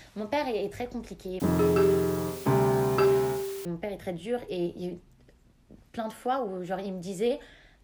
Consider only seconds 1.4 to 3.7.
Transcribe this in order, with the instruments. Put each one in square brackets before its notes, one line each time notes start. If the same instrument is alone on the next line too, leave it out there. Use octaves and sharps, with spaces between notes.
[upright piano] F1 F2 D#3
[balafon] G#4
G4
[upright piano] D2 C3 G3
[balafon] G4